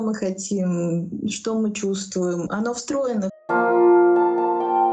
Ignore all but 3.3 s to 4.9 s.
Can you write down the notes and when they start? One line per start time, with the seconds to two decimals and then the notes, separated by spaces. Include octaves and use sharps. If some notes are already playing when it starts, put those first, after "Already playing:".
Already playing: D#5
3.49 F3 A#3 F4 A5
4.16 A5
4.38 A5
4.60 G5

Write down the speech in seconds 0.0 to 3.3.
мы хотим, что мы чувствуем. Оно встроено